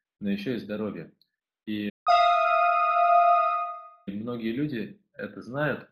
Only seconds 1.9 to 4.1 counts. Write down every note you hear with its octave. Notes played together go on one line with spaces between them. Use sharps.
E5 F5 D#6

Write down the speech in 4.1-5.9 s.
многие люди это знают